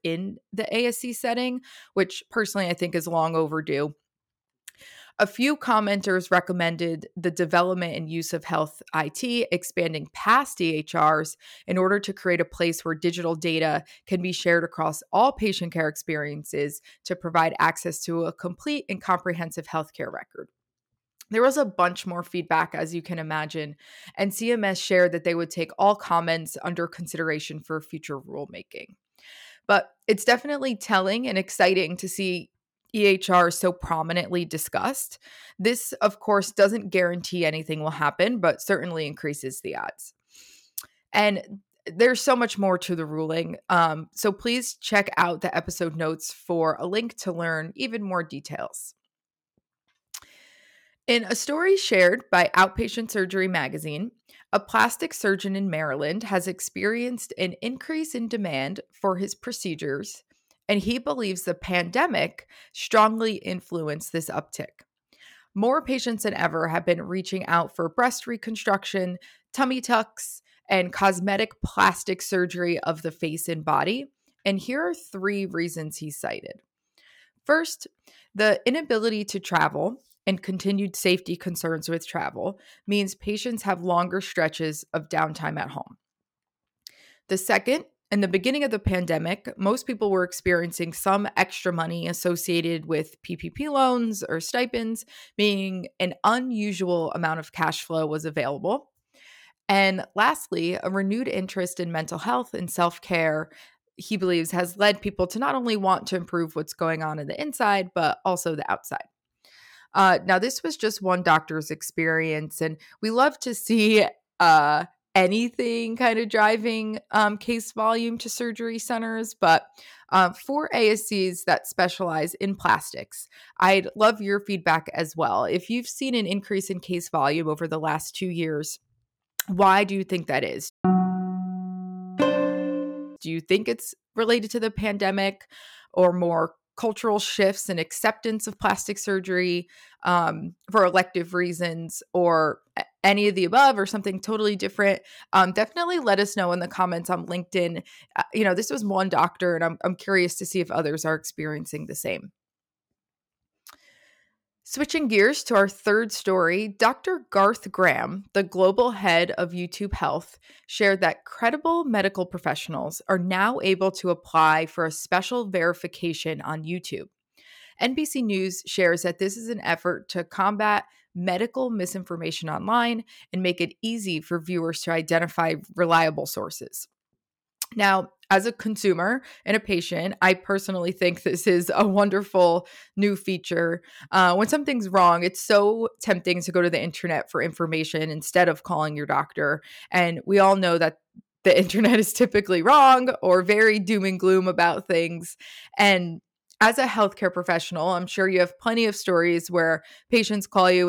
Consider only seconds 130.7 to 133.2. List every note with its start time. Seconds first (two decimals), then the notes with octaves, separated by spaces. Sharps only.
130.84 F#3
132.20 D4 C5